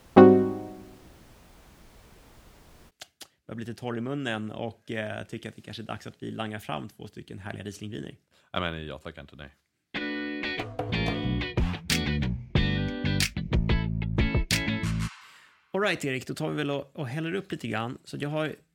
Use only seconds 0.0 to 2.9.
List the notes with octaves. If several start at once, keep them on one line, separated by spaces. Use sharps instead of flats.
G#2 G3 C4 D#4 F#4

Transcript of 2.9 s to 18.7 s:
börjar bli lite torr i munnen och eh, tycker att det kanske är dags att vi langar fram två stycken härliga Rieslingviner. Ja, men jag tackar inte nej. Alright Erik, då tar vi väl och, och häller upp lite grann. Så jag har